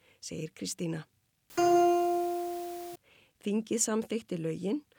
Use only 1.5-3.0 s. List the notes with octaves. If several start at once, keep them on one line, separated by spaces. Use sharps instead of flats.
F4